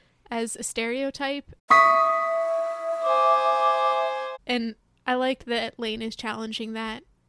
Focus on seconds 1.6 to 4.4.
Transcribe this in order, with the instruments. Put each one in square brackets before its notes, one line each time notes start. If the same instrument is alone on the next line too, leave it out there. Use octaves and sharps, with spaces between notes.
[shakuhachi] E5 [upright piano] C#6 D#6 B6
[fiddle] C5 G#5 [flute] D6